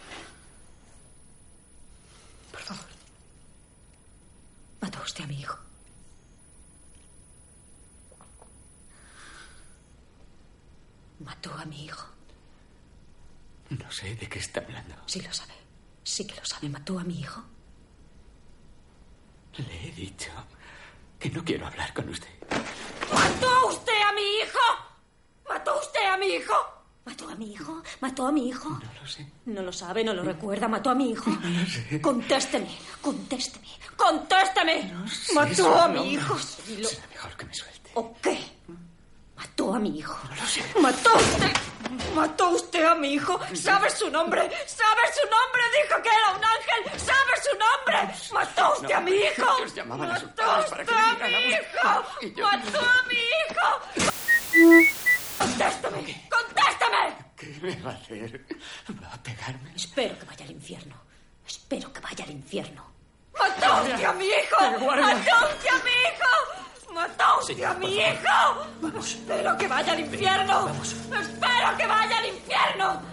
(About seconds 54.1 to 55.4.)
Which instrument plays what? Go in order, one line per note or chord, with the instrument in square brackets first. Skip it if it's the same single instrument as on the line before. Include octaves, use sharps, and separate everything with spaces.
[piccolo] A#6
[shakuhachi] E4 [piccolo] B6
[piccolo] B6
C#7
B6